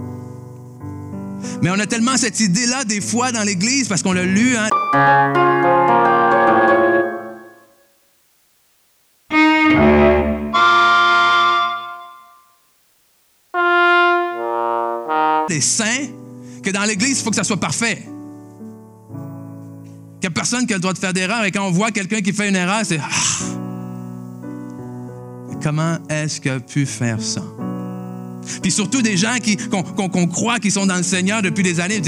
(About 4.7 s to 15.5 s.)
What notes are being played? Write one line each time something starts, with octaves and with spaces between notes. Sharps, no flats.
D6
C#3
C#4
F4
F3
A#3
G5
C#5
A2
C#5
D#4
D2
F5 C6 D6
F4
A#2
D#3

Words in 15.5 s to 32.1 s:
les saints, que dans l'Église, il faut que ça soit parfait. Qu'il n'y a personne qui a le droit de faire d'erreur. Et quand on voit quelqu'un qui fait une erreur, c'est ah! Comment est-ce qu'il a pu faire ça? Puis surtout des gens qu'on, croit qu'ils sont dans le Seigneur depuis des années.